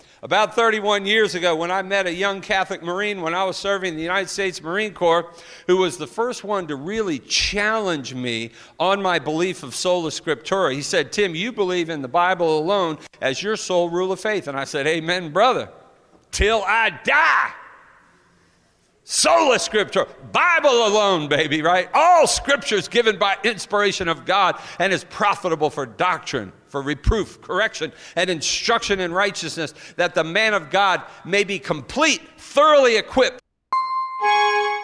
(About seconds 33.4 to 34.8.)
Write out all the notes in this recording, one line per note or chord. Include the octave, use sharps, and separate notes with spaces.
C6
G#4 G#5 C#6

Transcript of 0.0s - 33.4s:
about 31 years ago, when I met a young Catholic Marine when I was serving in the United States Marine Corps, who was the first one to really challenge me on my belief of sola scriptura, he said, Tim, you believe in the Bible alone as your sole rule of faith. And I said, Amen, brother, till I die. Sola Scriptura, Bible alone, baby, right? All Scripture is given by inspiration of God and is profitable for doctrine, for reproof, correction, and instruction in righteousness, that the man of God may be complete, thoroughly equipped